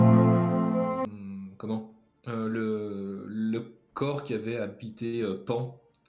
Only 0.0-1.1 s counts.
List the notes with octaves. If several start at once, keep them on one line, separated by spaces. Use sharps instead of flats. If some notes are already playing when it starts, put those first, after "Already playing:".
Already playing: A#2 F3 A3 C4
C4